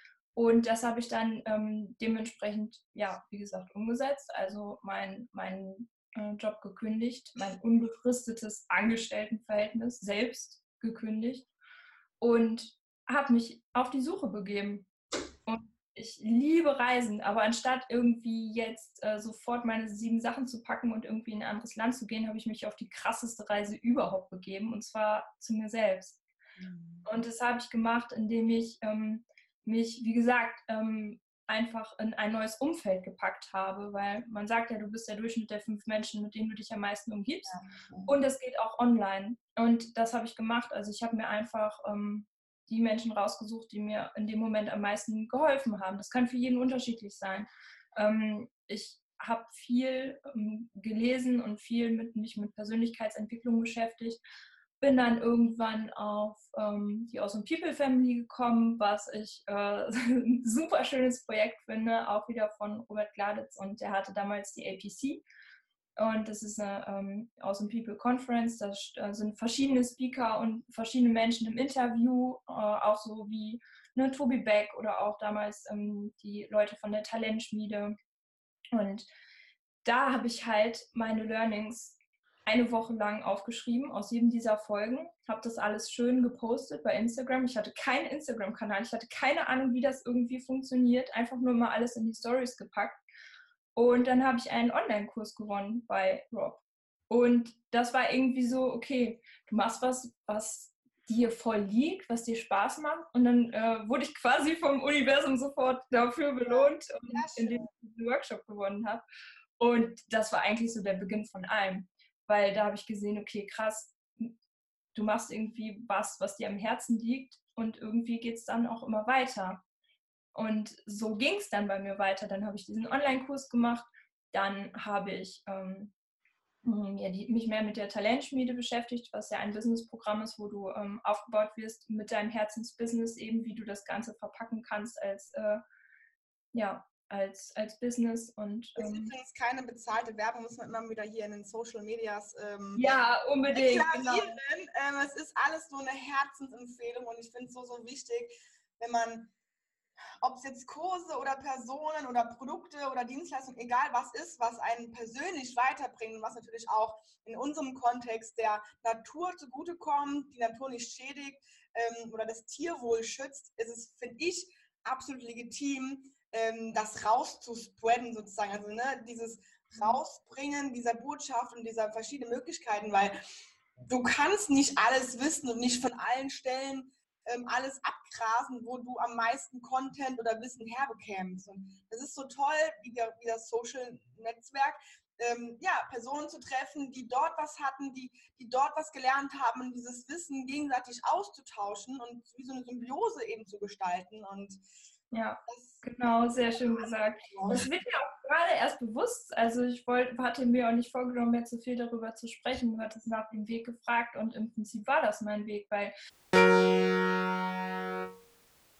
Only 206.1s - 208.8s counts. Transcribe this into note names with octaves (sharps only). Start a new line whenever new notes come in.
F#3 A#4 D7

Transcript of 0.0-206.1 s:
Und das habe ich dann ähm, dementsprechend, ja, wie gesagt, umgesetzt. Also meinen mein, äh, Job gekündigt, mein unbefristetes Angestelltenverhältnis selbst gekündigt und habe mich auf die Suche begeben ich liebe Reisen, aber anstatt irgendwie jetzt äh, sofort meine sieben Sachen zu packen und irgendwie in ein anderes Land zu gehen, habe ich mich auf die krasseste Reise überhaupt begeben und zwar zu mir selbst. Mhm. Und das habe ich gemacht, indem ich ähm, mich, wie gesagt, ähm, einfach in ein neues Umfeld gepackt habe, weil man sagt ja, du bist der Durchschnitt der fünf Menschen, mit denen du dich am meisten umgibst. Ja. Und das geht auch online. Und das habe ich gemacht. Also ich habe mir einfach ähm, die Menschen rausgesucht, die mir in dem Moment am meisten geholfen haben. Das kann für jeden unterschiedlich sein. Ähm, ich habe viel ähm, gelesen und viel mit mich mit Persönlichkeitsentwicklung beschäftigt. Bin dann irgendwann auf ähm, die Awesome People Family gekommen, was ich äh, ein super schönes Projekt finde, auch wieder von Robert Gladitz und der hatte damals die APC und das ist eine ähm, Awesome People Conference. Da äh, sind verschiedene Speaker und verschiedene Menschen im Interview, äh, auch so wie ne, Tobi Beck oder auch damals ähm, die Leute von der Talentschmiede. Und da habe ich halt meine Learnings eine Woche lang aufgeschrieben aus jedem dieser Folgen, habe das alles schön gepostet bei Instagram. Ich hatte keinen Instagram-Kanal, ich hatte keine Ahnung, wie das irgendwie funktioniert, einfach nur mal alles in die Stories gepackt und dann habe ich einen Online-Kurs gewonnen bei Rob. Und das war irgendwie so, okay, du machst was, was dir voll liegt, was dir Spaß macht. Und dann äh, wurde ich quasi vom Universum sofort dafür belohnt, ja, indem ich diesen Workshop gewonnen habe. Und das war eigentlich so der Beginn von allem. Weil da habe ich gesehen, okay, krass, du machst irgendwie was, was dir am Herzen liegt und irgendwie geht es dann auch immer weiter. Und so ging es dann bei mir weiter. Dann habe ich diesen Online-Kurs gemacht. Dann habe ich ähm, ja, die, mich mehr mit der Talentschmiede beschäftigt, was ja ein Businessprogramm ist, wo du ähm, aufgebaut wirst mit deinem Herzensbusiness, eben wie du das Ganze verpacken kannst als, äh, ja, als, als Business. Und, das ist ähm, übrigens keine bezahlte Werbung, muss man immer wieder hier in den Social Medias ähm, ja, unbedingt, genau. ähm, es ist alles nur eine Herzensempfehlung und ich finde es so, so wichtig, wenn man ob es jetzt Kurse oder Personen oder Produkte oder Dienstleistungen, egal was ist, was einen persönlich weiterbringt und was natürlich auch in unserem Kontext der Natur zugutekommt, die Natur nicht schädigt ähm, oder das Tierwohl schützt, ist es, finde ich, absolut legitim, ähm, das rauszuspreaden sozusagen. Also ne, dieses Rausbringen dieser Botschaft und dieser verschiedenen Möglichkeiten, weil du kannst nicht alles wissen und nicht von allen Stellen ähm, alles abgrasen, wo du am meisten Content oder Wissen herbekämst. Und das ist so toll, wie, der, wie das Social-Netzwerk, ähm, ja, Personen zu treffen, die dort was hatten, die, die dort was gelernt haben und dieses Wissen gegenseitig auszutauschen und wie so eine Symbiose eben zu gestalten. Und ja, genau, sehr schön gesagt. Das wird mir auch gerade erst bewusst. Also ich wollte, hatte mir auch nicht vorgenommen, mehr zu viel darüber zu sprechen. Du hattest nach dem Weg gefragt und im Prinzip war das mein Weg, weil